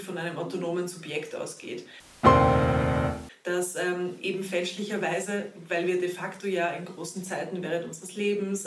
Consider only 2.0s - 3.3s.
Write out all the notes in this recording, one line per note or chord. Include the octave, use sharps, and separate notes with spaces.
F1 A#1 D#2 C4 C6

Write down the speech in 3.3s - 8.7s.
Dass ähm, eben fälschlicherweise, weil wir de facto ja in großen Zeiten während unseres Lebens